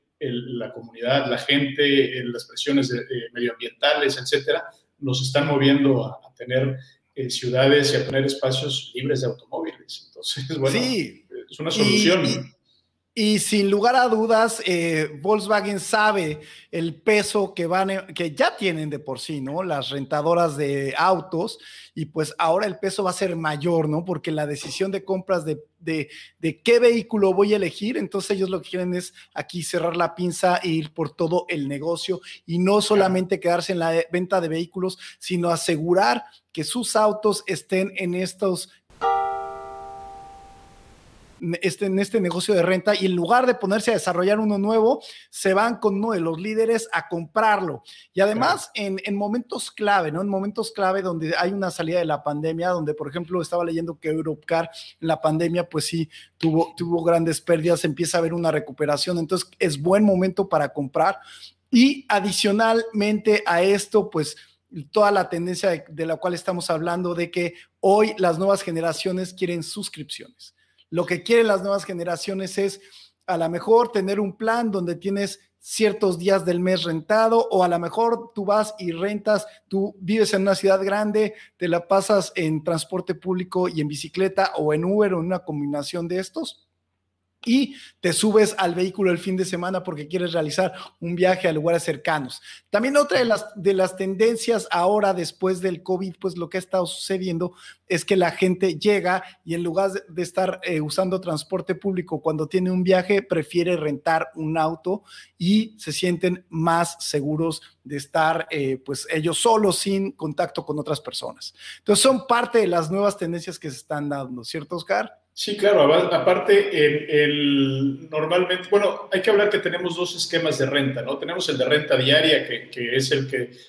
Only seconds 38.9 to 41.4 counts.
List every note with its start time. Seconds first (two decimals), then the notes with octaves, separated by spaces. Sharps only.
39.01 G4 A#4 E5